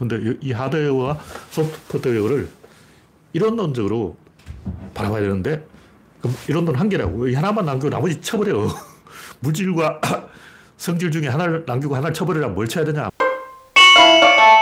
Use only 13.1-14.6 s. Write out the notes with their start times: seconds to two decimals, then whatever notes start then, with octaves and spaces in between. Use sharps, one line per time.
13.20 C5
13.76 C#6 C#7 E7 F#7
13.96 F3 E4 F5
14.22 C#5 D5 F5
14.38 A3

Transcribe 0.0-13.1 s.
근데 이 하드웨어와 소프트웨어를 이론론적으로 바라봐야 되는데 그럼 이론론 한 개라고. 이 하나만 남기고 나머지 쳐버려. 물질과 성질 중에 하나를 남기고 하나를 쳐버리려면 뭘 쳐야 되냐?